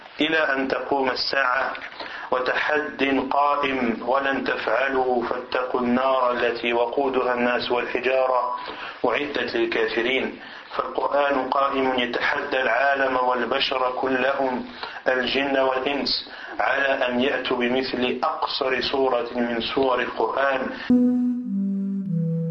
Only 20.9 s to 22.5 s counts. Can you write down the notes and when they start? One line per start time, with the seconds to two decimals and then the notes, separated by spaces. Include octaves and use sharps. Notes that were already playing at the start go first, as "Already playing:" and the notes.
Already playing: B3
21.44 G3
22.07 E3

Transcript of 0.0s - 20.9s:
إلى أن تقوم الساعة وتحد قائم ولن تفعلوا فاتقوا النار التي وقودها الناس والحجارة أعدت للكافرين. فالقرآن قائم يتحدى العالم والبشر كلهم الجن والإنس. على أن يأتوا بمثل أقصر سورة من سور القرآن